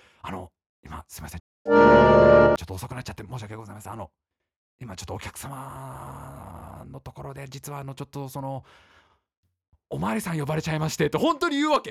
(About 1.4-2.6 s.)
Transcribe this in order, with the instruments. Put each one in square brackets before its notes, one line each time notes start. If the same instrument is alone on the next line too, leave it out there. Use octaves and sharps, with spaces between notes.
[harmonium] D2 A#2 G#3 D4 A#4 D5